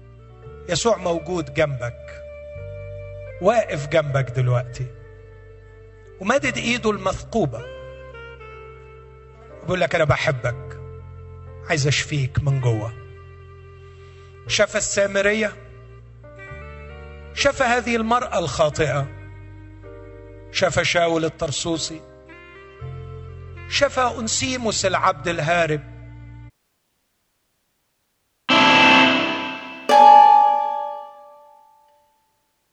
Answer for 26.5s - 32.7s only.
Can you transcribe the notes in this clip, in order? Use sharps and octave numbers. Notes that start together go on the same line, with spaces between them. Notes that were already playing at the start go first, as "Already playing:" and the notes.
C4 D4 E4
D5 G#5 A5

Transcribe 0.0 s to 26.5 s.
يسوع موجود جنبك واقف جنبك دلوقتي ومدد إيده المثقوبة. بيقول لك أنا بحبك عايز أشفيك من جوه. شاف السامرية شاف هذه المرأة الخاطئة شاف شاول الطرسوسي. شفى أنسيموس العبد الهارب.